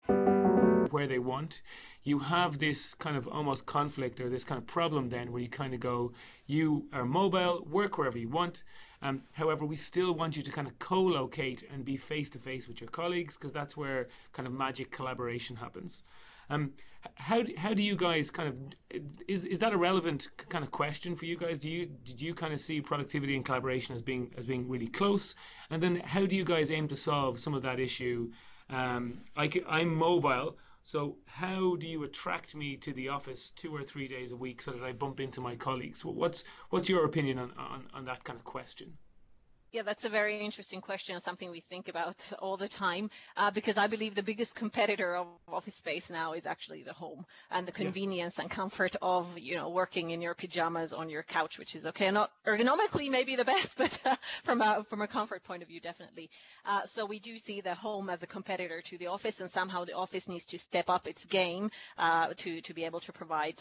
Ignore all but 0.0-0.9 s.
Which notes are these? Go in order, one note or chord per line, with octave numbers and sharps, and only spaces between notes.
G3 B3
G3 B3
F#3 A3
B3
F#3 A3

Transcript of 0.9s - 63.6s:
where they want, you have this kind of almost conflict or this kind of problem then where you kind of go, you are mobile, work wherever you want. Um, however, we still want you to kind of co-locate and be face to face with your colleagues because that's where kind of magic collaboration happens. Um, how do, how do you guys kind of is is that a relevant kind of question for you guys? Do you did you kind of see productivity and collaboration as being as being really close? And then how do you guys aim to solve some of that issue? Um, I c- I'm mobile, so how do you attract me to the office two or three days a week so that I bump into my colleagues? What's what's your opinion on, on, on that kind of question? Yeah, that's a very interesting question, something we think about all the time, uh, because I believe the biggest competitor of office space now is actually the home and the convenience and comfort of, you know, working in your pajamas on your couch, which is okay, not ergonomically maybe the best, but uh, from a from a comfort point of view, definitely. Uh, so we do see the home as a competitor to the office, and somehow the office needs to step up its game uh, to to be able to provide